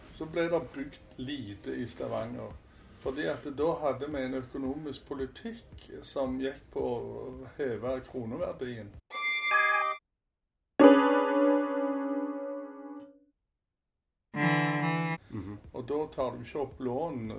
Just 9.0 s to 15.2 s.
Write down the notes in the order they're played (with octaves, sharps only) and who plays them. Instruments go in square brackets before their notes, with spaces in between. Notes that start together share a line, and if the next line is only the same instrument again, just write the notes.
[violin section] D6 C7
[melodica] G4 D#5 [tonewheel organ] G#5
[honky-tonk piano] C#4 D4 G#4 B4
[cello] D3 E3
E3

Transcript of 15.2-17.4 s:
Mhm. Og da tar du ikke opp lån.